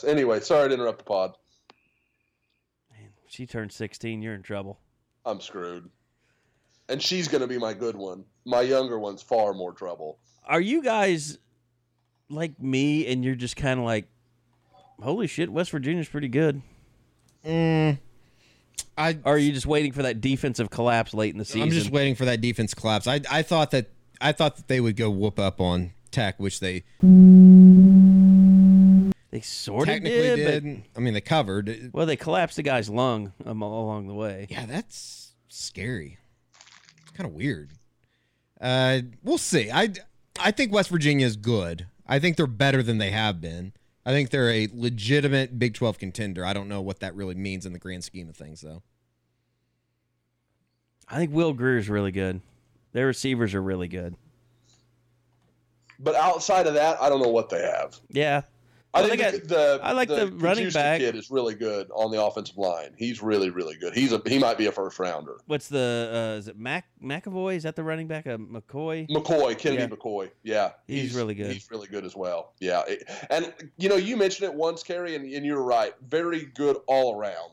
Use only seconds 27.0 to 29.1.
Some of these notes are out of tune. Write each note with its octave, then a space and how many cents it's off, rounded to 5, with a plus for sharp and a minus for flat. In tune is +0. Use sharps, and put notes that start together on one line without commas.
F#3 +5
F#3 +45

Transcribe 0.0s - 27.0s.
Anyway, sorry to interrupt the pod. She turned 16. You're in trouble. I'm screwed. And she's going to be my good one. My younger one's far more trouble. Are you guys like me, and you're just kind of like, holy shit, West Virginia's pretty good? Mm, I Or are you just waiting for that defensive collapse late in the season? I'm just waiting for that defense collapse. I I thought that I thought that they would go whoop up on Tech, which they